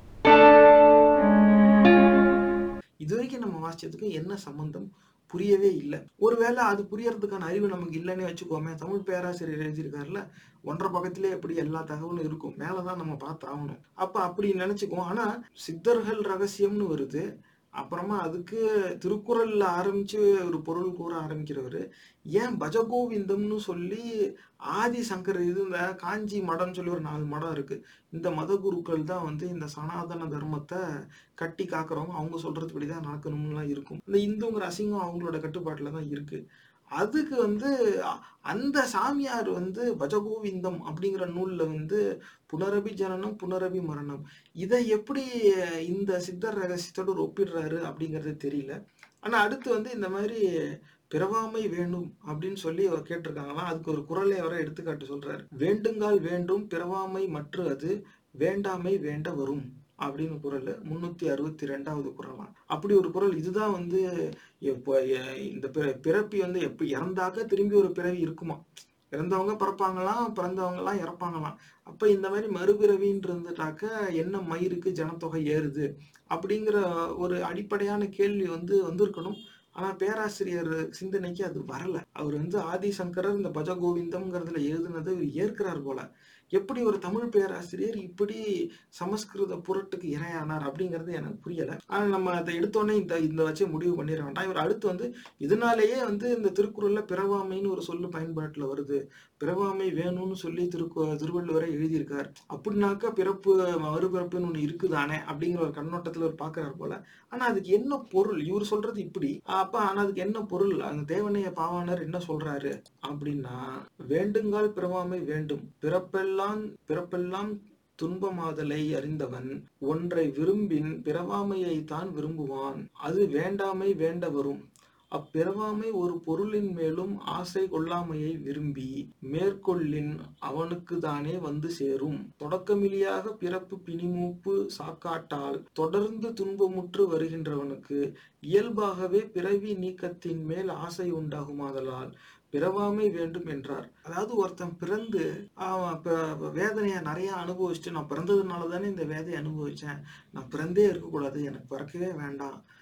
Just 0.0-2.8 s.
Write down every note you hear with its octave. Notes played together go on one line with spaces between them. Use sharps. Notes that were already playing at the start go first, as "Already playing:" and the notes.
A3 D4 A4
G#3 C#4
F4